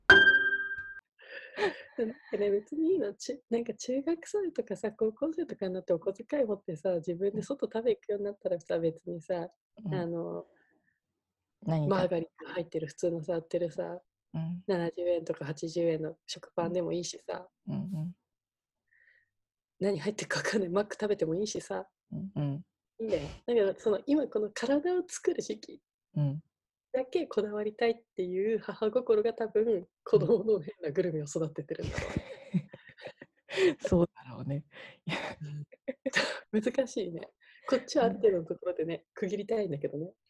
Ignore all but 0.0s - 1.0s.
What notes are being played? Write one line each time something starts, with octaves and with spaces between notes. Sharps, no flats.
G6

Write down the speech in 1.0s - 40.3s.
う。なんかね、別にいいの。ちなんか中学生とかさ、高校生とかになってお小遣い持ってさ、自分で外食べ行くようになったらさ、別にさ、うん。あの、マーガリンが入ってる普通のさ、売ってるさ、うん。70円とか80円の食パンでもいいしさ、うんうん 何入ってるか分かんない、マック食べてもいいしさ、うんうん。いいんだよ。だけど、その今この体を作る時期うんだけこだわりたいっていう母心が多分、子供の変なグルメを育ててるんだろそうだろうねう。難しいね。こっちはある程度のところでね、区切りたいんだけどね。